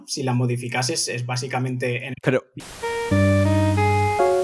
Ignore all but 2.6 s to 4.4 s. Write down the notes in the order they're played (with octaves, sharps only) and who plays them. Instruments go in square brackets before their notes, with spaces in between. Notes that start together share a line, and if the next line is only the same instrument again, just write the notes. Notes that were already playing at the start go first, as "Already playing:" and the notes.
[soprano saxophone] A#4
[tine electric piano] G2 [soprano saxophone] D5
[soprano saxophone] D#4
G#4
[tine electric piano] F#4 C#5 F5